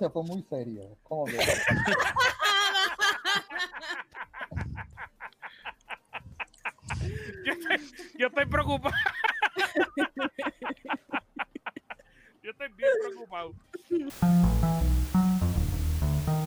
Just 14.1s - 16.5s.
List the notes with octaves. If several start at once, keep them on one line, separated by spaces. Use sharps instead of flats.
F3
A1
E3
B1
F#3
F2
D1
D#1
D2
D#3